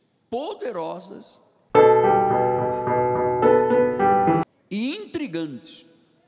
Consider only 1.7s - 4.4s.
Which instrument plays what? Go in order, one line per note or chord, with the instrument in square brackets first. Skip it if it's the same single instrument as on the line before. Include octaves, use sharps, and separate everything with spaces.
[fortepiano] B2 A4
G3
B2
B2
B2
B2
B3 A4
B3
G3
E3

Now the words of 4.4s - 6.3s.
e intrigantes,